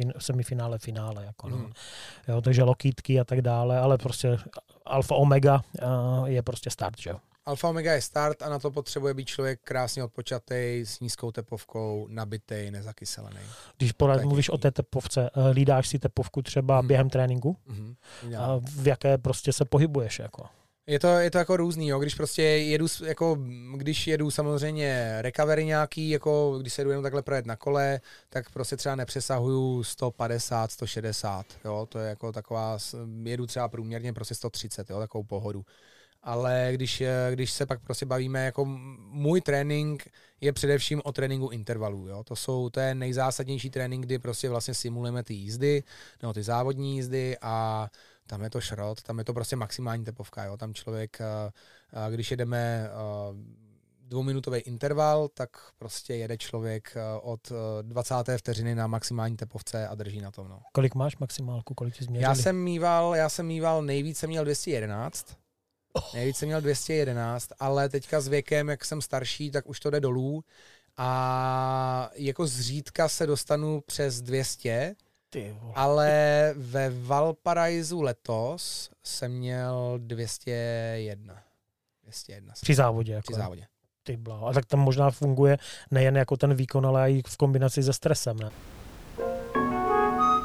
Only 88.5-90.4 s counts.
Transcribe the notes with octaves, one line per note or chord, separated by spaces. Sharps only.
A#3 C5 F5
A1 B2 A4 C#5
F#4
G#4
D#6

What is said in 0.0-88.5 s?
semifinále, finále. Jako, no. mm. jo, takže lokítky a tak dále, ale prostě alfa omega uh, je prostě start, že jo. Alfa Omega je start a na to potřebuje být člověk krásně odpočatý, s nízkou tepovkou, nabitý, nezakyselený. Když porad, mluvíš o té tepovce, eh, lídáš si tepovku třeba hmm. během tréninku? Hmm. A v jaké prostě se pohybuješ? Jako? Je to, je to jako různý, jo. když prostě jedu, jako, když jedu samozřejmě recovery nějaký, jako když se jdu jenom takhle projet na kole, tak prostě třeba nepřesahuju 150, 160, jo, to je jako taková, jedu třeba průměrně prostě 130, jo, takovou pohodu ale když, eh, když se pak prostě bavíme, jako můj trénink je především o tréninku intervalů. Jo? To, jsou, to je nejzásadnější trénink, kdy prostě vlastně simulujeme ty jízdy, nebo ty závodní jízdy a tam je to šrot, tam je to prostě maximální tepovka. Jo? Tam člověk, eh, eh, když jedeme dvouminutový interval, tak prostě jede člověk od 20. vteřiny na maximální tepovce a drží na tom. No. Kolik máš maximálku, kolik ti změřili? Já jsem mýval, já jsem mýval nejvíce měl 211 Nejvíc jsem měl 211, ale teďka s věkem, jak jsem starší, tak už to jde dolů. A jako zřídka se dostanu přes 200, Ty ale ve Valparaisu letos jsem měl 201. 201 Při závodě. Jako. Při závodě. Ty bláho. A tak tam možná funguje nejen jako ten výkon, ale i v kombinaci se stresem, ne?